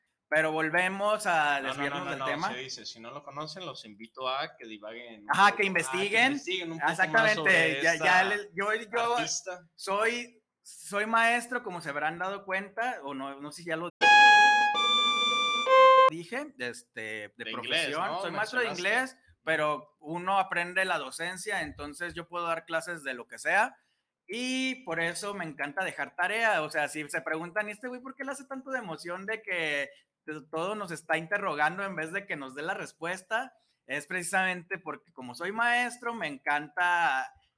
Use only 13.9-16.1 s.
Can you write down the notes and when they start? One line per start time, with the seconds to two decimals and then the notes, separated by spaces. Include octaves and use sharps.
14.01 G#5
14.76 D6
15.68 C5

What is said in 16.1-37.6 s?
dije, este, de, profesión. Soy maestro de inglés pero uno aprende la docencia, entonces yo puedo dar clases de lo que sea y por eso me encanta dejar tarea. O sea, si se preguntan, ¿y este güey por qué le hace tanto de emoción de que todo nos está interrogando en vez de que nos dé la respuesta? Es precisamente porque como soy maestro, me encanta